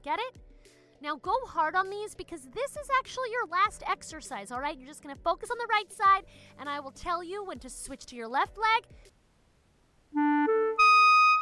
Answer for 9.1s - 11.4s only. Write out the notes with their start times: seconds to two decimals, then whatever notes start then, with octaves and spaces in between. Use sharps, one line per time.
10.15 D4
10.47 A4
10.79 D#6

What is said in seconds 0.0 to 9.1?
Get it? Now go hard on these because this is actually your last exercise, all right? You're just to focus on the right side and I will tell you when to switch to your left leg.